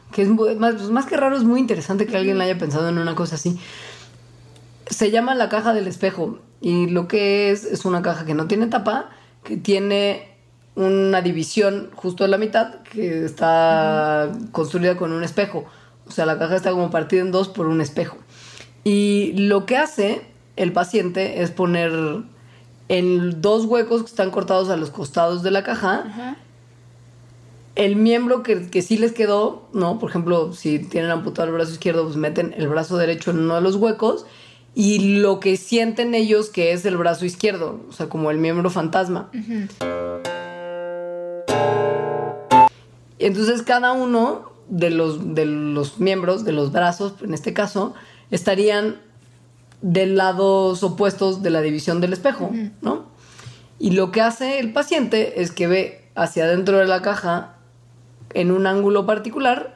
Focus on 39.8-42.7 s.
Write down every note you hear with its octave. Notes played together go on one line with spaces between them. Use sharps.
F2
F3
A#2 D3 G#3
F2 C3 F5 A5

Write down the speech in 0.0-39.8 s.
que es más, pues, más que raro, es muy interesante que alguien haya pensado en una cosa así. Se llama la caja del espejo y lo que es es una caja que no tiene tapa, que tiene una división justo en la mitad que está construida con un espejo. O sea, la caja está como partida en dos por un espejo. Y lo que hace el paciente es poner en dos huecos que están cortados a los costados de la caja. El miembro que, que, sí les quedó, ¿no? Por ejemplo, si tienen amputado el brazo izquierdo, pues meten el brazo derecho en uno de los huecos y lo que sienten ellos que es el brazo izquierdo, o sea, como el miembro fantasma.